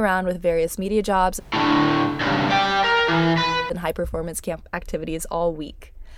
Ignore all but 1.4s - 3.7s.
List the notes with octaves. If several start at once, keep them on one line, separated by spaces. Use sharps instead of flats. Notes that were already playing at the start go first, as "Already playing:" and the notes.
A2 D3
C#2 G2
D5 G5
A#4
E3
B4